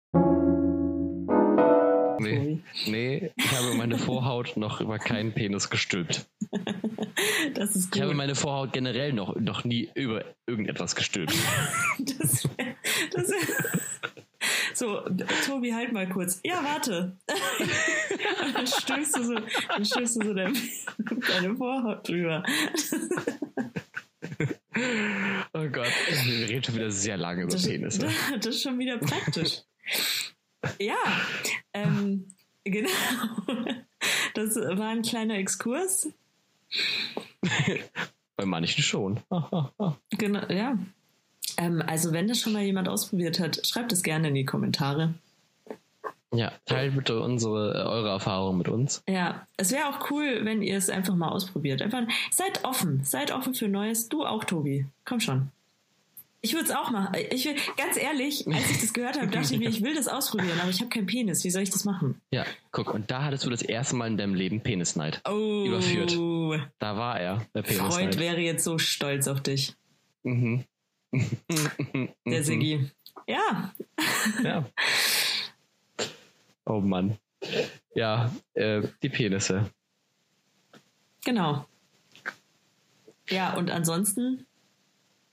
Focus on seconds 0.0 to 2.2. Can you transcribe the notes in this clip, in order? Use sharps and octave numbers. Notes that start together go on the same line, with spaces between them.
E2 F3 C#4 E4
G#3 B3 D4 D#4 F4
D4 B4 D#5 E5 F#5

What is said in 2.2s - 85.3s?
nee, Tobi. nee, ich habe meine Vorhaut noch über keinen Penis gestülpt. Das ist Ich habe gut. meine Vorhaut generell noch, noch nie über irgendetwas gestülpt. Das wär, das wär, so, Tobi, halt mal kurz. Ja, warte. Und dann stößt du so, dann stößt du so dein, deine Vorhaut drüber. Oh Gott, wir reden schon wieder sehr lange über Das, Penisse. das ist schon wieder praktisch. Ja, ähm, genau. Das war ein kleiner Exkurs. Bei manchen schon. Genau, ja. Ähm, also, wenn das schon mal jemand ausprobiert hat, schreibt es gerne in die Kommentare. Ja, teilt bitte unsere, äh, eure Erfahrung mit uns. Ja, es wäre auch cool, wenn ihr es einfach mal ausprobiert. Einfach seid offen, seid offen für Neues. Du auch, Tobi. Komm schon. Ich würde es auch machen. Ich will, ganz ehrlich, als ich das gehört habe, dachte ich mir, ich will das ausprobieren, aber ich habe keinen Penis. Wie soll ich das machen? Ja, guck, und da hattest du das erste Mal in deinem Leben Penisneid. Oh, Überführt. Da war er, der Freund Penisneid. wäre jetzt so stolz auf dich, Mhm. der Siggi. Ja, Ja. Oh Mann. Ja, äh, die Penisse. genau. Ja, und ansonsten